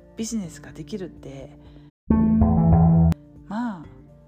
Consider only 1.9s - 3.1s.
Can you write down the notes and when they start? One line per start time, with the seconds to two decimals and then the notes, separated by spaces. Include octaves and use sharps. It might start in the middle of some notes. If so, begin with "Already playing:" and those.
2.10 E2 A3
2.41 E2
2.57 E3
2.72 E2